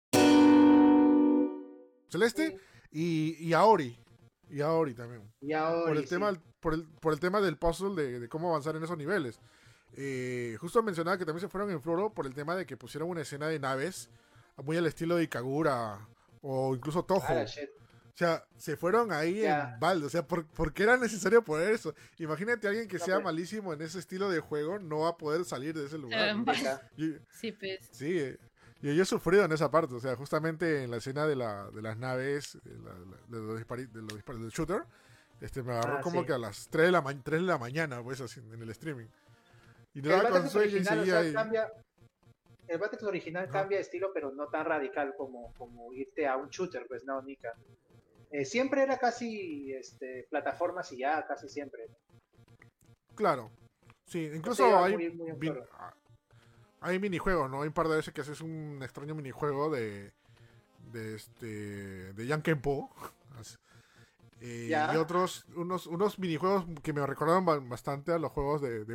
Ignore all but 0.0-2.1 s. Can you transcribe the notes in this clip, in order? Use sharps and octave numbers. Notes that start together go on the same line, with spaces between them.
B3 D4 F#4 A#4